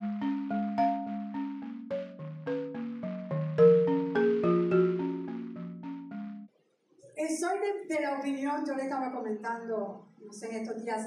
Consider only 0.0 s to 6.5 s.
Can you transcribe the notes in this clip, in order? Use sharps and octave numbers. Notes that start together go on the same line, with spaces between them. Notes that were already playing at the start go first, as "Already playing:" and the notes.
Already playing: G#3
C#4
G#3
C#4 F5
G#3
C#4
A#3
F#3 C#5
D#3
C#4 B4
A#3
F#3
D#3
F3 A#4
C#4
A#3 G#4
F3 F4
F3 F#4
C#4
A#3
F3
C#4
G#3